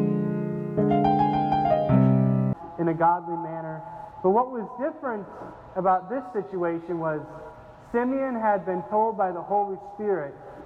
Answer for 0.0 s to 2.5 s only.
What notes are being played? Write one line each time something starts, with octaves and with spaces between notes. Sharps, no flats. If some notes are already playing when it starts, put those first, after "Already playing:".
Already playing: D3 F3 G#3
D3 G#3 D#5
F5
G5
G#5
G5
G5
F5
D#5
C3 G3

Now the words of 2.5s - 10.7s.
in a godly manner. But what was different about this situation was Simeon had been told by the Holy Spirit